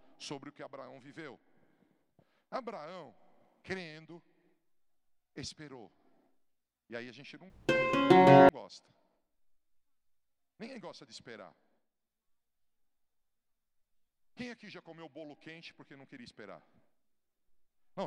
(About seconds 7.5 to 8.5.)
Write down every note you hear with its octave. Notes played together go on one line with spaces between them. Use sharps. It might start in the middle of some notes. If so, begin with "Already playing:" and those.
C5
C#4
F#3
C#3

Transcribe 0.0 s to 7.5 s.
sobre o que Abraão viveu. Abraão, crendo, esperou. E aí a gente não